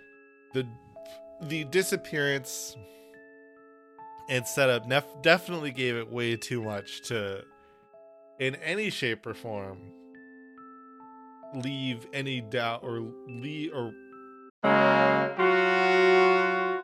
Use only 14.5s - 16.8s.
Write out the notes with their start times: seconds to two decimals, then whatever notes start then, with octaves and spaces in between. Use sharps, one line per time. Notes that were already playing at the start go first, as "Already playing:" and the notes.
14.63 C#3 F#3 G#3 A#3
15.38 F#3 F4 F#4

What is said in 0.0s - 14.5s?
the the disappearance and setup nef- definitely gave it way too much to in any shape or form leave any doubt or leave or